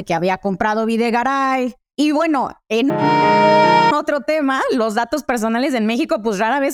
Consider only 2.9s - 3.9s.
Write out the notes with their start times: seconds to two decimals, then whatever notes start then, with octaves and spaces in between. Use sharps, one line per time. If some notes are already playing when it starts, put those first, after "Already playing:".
Already playing: D3 F3 G#3 D#4
3.01 D3 A#4
3.22 G#3
3.43 D#4
3.64 F3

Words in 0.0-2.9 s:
que había comprado Videgaray. Y bueno, en